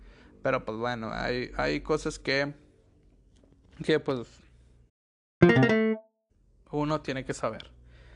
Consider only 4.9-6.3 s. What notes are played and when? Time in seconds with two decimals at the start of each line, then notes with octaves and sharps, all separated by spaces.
5.42 F3
5.49 A#3
5.56 C3
5.63 A#3
5.69 A3